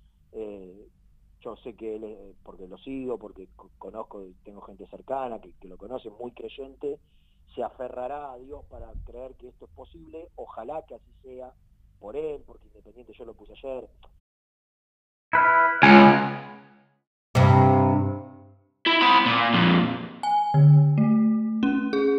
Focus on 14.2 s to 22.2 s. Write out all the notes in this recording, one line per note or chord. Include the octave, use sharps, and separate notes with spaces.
E4 B4 F6
C#2 B3 G#5
G2 C3
E4
C4 B5
A#2
F2 A#2
G#5
D3
A3
C#4
G#4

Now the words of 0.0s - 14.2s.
eh, yo sé que él, porque lo sigo, porque co- conozco, tengo gente cercana que, que lo conoce, muy creyente, se aferrará a Dios para creer que esto es posible, ojalá que así sea por él, porque Independiente yo lo puse ayer,